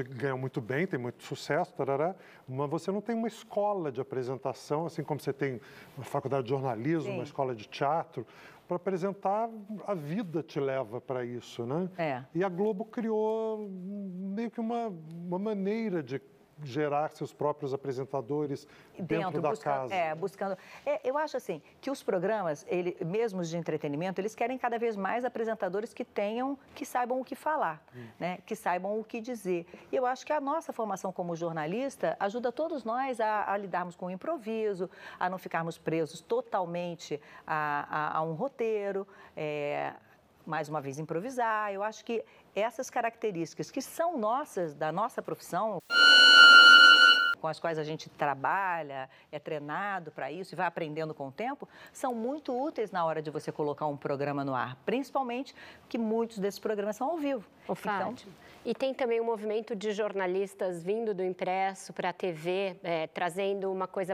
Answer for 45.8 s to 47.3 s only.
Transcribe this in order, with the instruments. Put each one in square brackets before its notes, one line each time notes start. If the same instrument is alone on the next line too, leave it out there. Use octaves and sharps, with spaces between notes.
[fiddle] F6 F#6